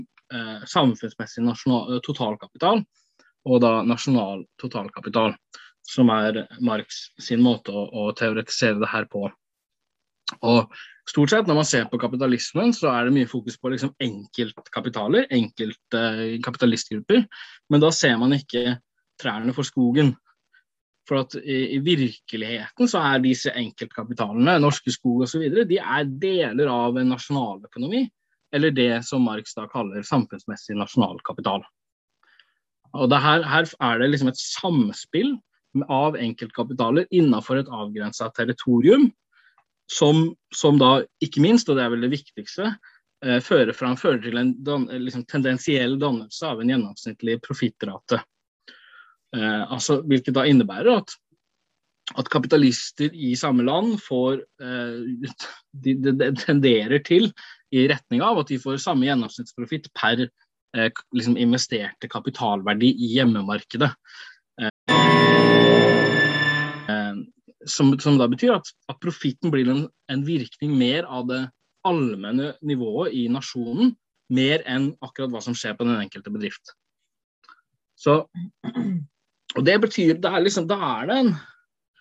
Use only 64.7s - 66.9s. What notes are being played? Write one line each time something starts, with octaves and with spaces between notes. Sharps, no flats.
A#1 D3 D#3 B3 D#4 A6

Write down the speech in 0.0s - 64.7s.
eh, samfunnsmessig nasjonal, totalkapital og da nasjonal totalkapital, som er Marx sin måte å, å teoretisere det her på. Og stort sett Når man ser på kapitalismen, så er det mye fokus på liksom enkeltkapitaler, enkeltkapitalistgrupper, eh, men da ser man ikke trærne for skogen. For at i, i, virkeligheten så er disse enkeltkapitalene, Norske Skog osv., de er deler av en nasjonaløkonomi eller det som Marx da kaller samfunnsmessig nasjonalkapital. Og her, her, er det liksom et samspill av enkeltkapitaler innenfor et avgrensa territorium, som, som, da ikke minst, og det er vel det viktigste, eh, fører, fram, fører til en dan, liksom, tendensiell dannelse av en gjennomsnittlig profittrate. Eh, altså, hvilket da innebærer at at kapitalister i samme land får eh, de, de, de, tenderer til i retning av at de får samme gjennomsnittsprofitt per eh, liksom investerte kapitalverdi i hjemmemarkedet.